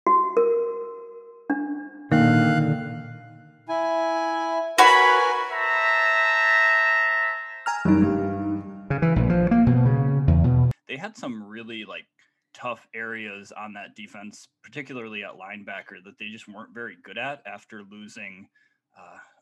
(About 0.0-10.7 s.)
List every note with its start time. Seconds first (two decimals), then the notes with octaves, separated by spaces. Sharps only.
0.07 F#4
0.37 A#4
1.50 D4
2.12 A#2 D3 D#3 A#3 F5 F#6
3.69 E4 G#5
4.78 F#4 A#4 B4 C#5 G#5 B5
5.51 C5 E5 A5 A#5
7.66 G#5 A#5 F6
7.85 F#1 G3 D#4
8.02 G2
8.90 C#3
9.02 E3
9.16 A#1
9.30 F3
9.51 A#3
9.67 B2
9.85 C#3
10.27 E2
10.44 B2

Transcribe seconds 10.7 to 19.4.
they had some really like tough areas on that defense, particularly at linebacker, that they just weren't very good at after losing. Uh,